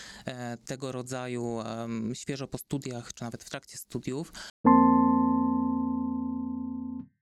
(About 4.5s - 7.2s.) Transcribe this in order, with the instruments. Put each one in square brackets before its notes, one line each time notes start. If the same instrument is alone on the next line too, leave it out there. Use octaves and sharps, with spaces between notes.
[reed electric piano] F2 A#3 C4 A5 C6